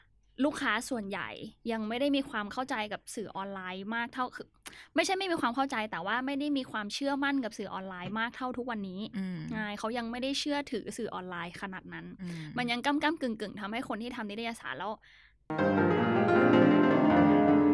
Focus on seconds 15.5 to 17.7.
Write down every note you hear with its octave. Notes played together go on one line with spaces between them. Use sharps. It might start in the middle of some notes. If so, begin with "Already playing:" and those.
Already playing: D#3 A#4
G2 C5
F3 A#4
G#4
A#2
F4
G#3 G4
F4
A#2 C4
D4
F3 C4
D4
C3 C4
C4
D#3 D4
D#4
F2
D4
G#3
D3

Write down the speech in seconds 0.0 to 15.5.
ลูกค้าส่วนใหญ่ยังไม่ได้มีความเข้าใจกับสื่อออนไลน์มากเท่าคือไม่ใช่ไม่มีความเข้าใจแต่ว่าไม่ได้มีความเชื่อมั่นกับสื่อออนไลน์มากเท่าทุกวันนี้อืมใช่เขายังไม่ได้เชื่อถือสื่อออนไลน์ขนาดนั้นอืมันยังก้ำก้ำกึ่งกึ่งๆทำให้คนที่ทำนิตยสารแล้ว